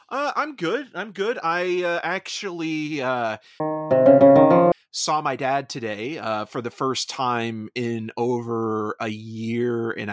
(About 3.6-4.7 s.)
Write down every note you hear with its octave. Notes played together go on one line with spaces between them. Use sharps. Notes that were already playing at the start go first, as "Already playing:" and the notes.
Already playing: D#3
C3
C#3
C#3
D#3
F3